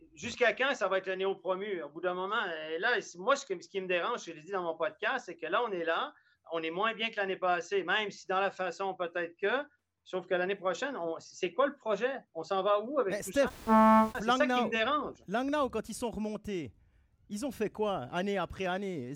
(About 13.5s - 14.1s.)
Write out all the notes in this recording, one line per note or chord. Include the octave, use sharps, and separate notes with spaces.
A3